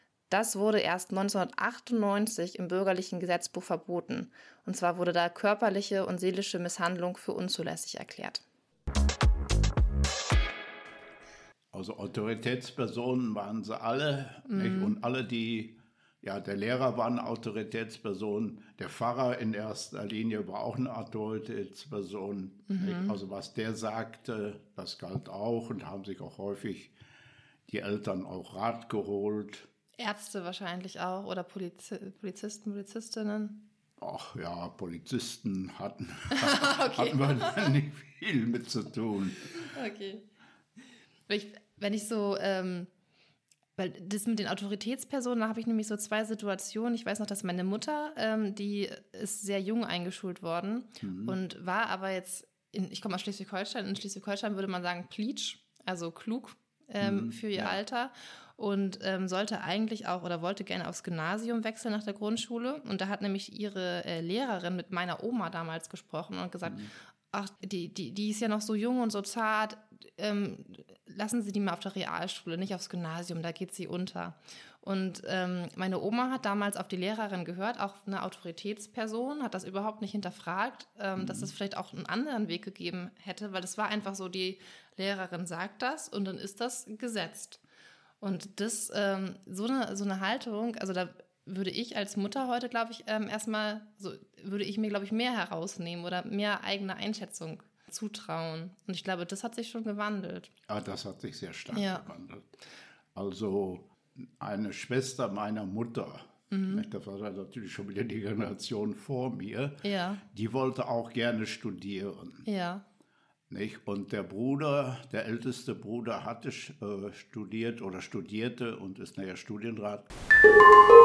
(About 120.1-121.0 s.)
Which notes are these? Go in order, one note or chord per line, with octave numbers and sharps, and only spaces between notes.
A6
G#4
C6
C6
A#4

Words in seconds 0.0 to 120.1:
Das wurde erst 1998 im bürgerlichen Gesetzbuch verboten. Und zwar wurde da körperliche und seelische Misshandlung für unzulässig erklärt. Also Autoritätspersonen waren sie alle. Mhm. Und alle, die, ja, der Lehrer war eine Autoritätsperson, der Pfarrer in erster Linie war auch eine Autoritätsperson. Mhm. Also was der sagte, das galt auch und haben sich auch häufig die Eltern auch Rat geholt. Ärzte wahrscheinlich auch oder Poliz Polizisten, Polizistinnen. Ach ja, Polizisten hatten, okay. hatten wir nicht viel mit zu tun. Okay. Ich, wenn ich so, ähm, weil das mit den Autoritätspersonen, da habe ich nämlich so zwei Situationen. Ich weiß noch, dass meine Mutter, ähm, die ist sehr jung eingeschult worden mhm. und war aber jetzt, in, ich komme aus Schleswig-Holstein, in Schleswig-Holstein würde man sagen Pleach, also klug ähm, mhm, für ihr ja. Alter und ähm, sollte eigentlich auch oder wollte gerne aufs Gymnasium wechseln nach der Grundschule. Und da hat nämlich ihre äh, Lehrerin mit meiner Oma damals gesprochen und gesagt, mhm. Ach, die, die, die ist ja noch so jung und so zart, ähm, lassen Sie die mal auf der Realschule, nicht aufs Gymnasium, da geht sie unter. Und ähm, meine Oma hat damals auf die Lehrerin gehört, auch eine Autoritätsperson, hat das überhaupt nicht hinterfragt, ähm, mhm. dass es vielleicht auch einen anderen Weg gegeben hätte, weil es war einfach so, die Lehrerin sagt das und dann ist das gesetzt. Und das, ähm, so, eine, so eine Haltung, also da würde ich als Mutter heute, glaube ich, ähm, erstmal, so würde ich mir, glaube ich, mehr herausnehmen oder mehr eigene Einschätzung zutrauen. Und ich glaube, das hat sich schon gewandelt. Ja, das hat sich sehr stark ja. gewandelt. Also eine Schwester meiner Mutter, mhm. das war natürlich schon wieder die Generation vor mir, ja. die wollte auch gerne studieren. Ja. Nicht? Und der Bruder, der älteste Bruder, hatte äh, studiert oder studierte und ist nachher Studienrat